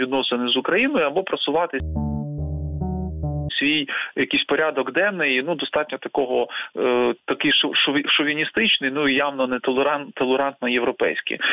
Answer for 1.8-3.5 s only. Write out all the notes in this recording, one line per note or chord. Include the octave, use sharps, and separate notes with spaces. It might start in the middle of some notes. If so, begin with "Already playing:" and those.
Already playing: D#2
D3 A3
D#2
D#2 F#3
D3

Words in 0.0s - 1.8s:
відносини з Україною, або просувати